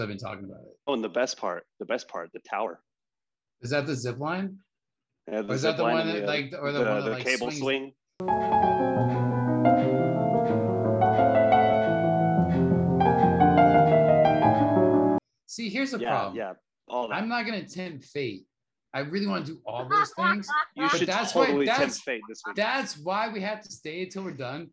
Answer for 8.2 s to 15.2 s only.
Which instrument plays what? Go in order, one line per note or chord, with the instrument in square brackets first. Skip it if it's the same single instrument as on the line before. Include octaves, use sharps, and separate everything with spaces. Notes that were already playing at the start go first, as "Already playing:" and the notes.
Already playing: [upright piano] F#3
A3 G#5
A3
G#5
F#3 G5
C4
B2
B3
B3
D#4
C4 F5
C3
E3
A3
A#3
A2
F#3
A2
A3 F#5
C4 F5
A3 E5
A3 F#5
A3
E3
E3
E3
F2
C3
F2
C3
G5
A#3 G#5
F2 G5
D3 F#5
A#3 F5
D#3 F5
A#3 E5
D#4 D#5
D#4 G5
A2 G#5
D4
F#3
D4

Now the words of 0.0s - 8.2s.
I've been talking about it. Oh, and the best part, the best part, the tower. Is that the zip line? Yeah, or is that the one that like, or the, the one that the like cable swings? swing?